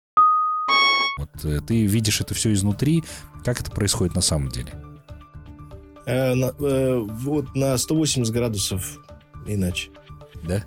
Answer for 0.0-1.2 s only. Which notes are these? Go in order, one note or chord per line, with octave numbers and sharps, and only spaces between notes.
D#6
C#6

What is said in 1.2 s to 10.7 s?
Вот э, ты видишь это все изнутри. Как это происходит на самом деле? Э, э, вот на 180 градусов иначе. Да?